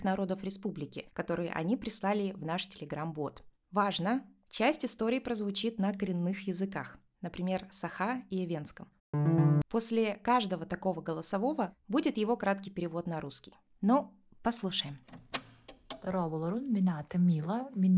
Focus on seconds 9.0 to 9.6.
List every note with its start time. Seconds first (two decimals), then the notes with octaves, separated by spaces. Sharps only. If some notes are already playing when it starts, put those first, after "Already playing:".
9.13 D3
9.25 E3
9.38 D3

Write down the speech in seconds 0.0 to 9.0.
народов республики, которые они прислали в наш телеграм-бот. Важно! Часть истории прозвучит на коренных языках, например, Саха и Эвенском.